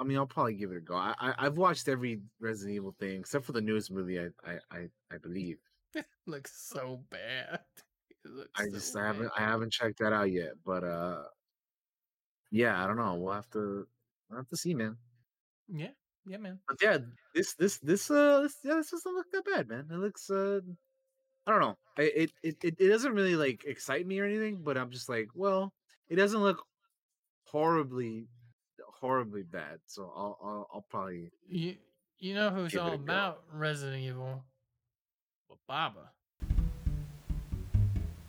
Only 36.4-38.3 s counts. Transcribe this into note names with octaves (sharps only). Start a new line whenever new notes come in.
E3
D3
E3
D3
D3
F#2
G#2
E2